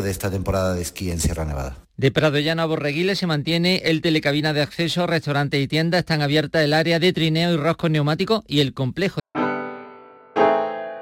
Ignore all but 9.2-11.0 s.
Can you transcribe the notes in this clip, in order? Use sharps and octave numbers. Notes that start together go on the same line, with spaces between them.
D3 G3 B3
E3 A3 C4 D#4 G#4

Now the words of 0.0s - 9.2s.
de esta temporada de esquí en Sierra Nevada. De Prado Llano a Borreguiles se mantiene el telecabina de acceso, restaurante y tienda. Están abiertas el área de trineo y rosco neumático y el complejo